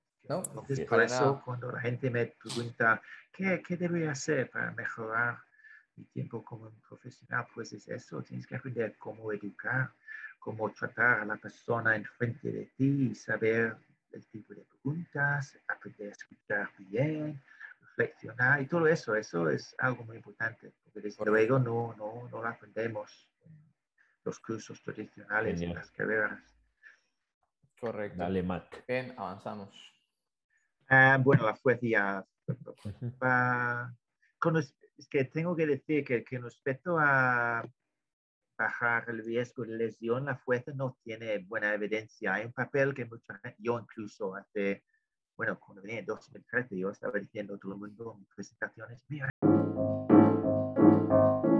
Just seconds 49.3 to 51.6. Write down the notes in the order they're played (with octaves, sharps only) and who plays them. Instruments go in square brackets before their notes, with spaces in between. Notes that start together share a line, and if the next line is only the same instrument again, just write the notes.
[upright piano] G#2 E3 A3 C#4
G#1
G#2 E3 A3 C#4
G#1
G#2 E3 A3 C#4
G#1
E3 A3 C#4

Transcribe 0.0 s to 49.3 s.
no Entonces, por eso, cuando la gente me pregunta, ¿qué, ¿qué debería hacer para mejorar mi tiempo como profesional? Pues es eso, tienes que aprender cómo educar, cómo tratar a la persona enfrente de ti y saber el tipo de preguntas, aprender a escuchar bien, reflexionar y todo eso. Eso es algo muy importante, porque desde luego no, no, no lo aprendemos en los cursos tradicionales, en las carreras. Correcto. Dale, Matt. Bien, avanzamos. Ah, bueno, la fuerza ya. es que tengo que decir que, que respecto a bajar el riesgo de lesión, la fuerza no tiene buena evidencia. Hay un papel que mucha gente, yo incluso hace, bueno, cuando venía en 2013, yo estaba diciendo a todo el mundo en presentaciones, mira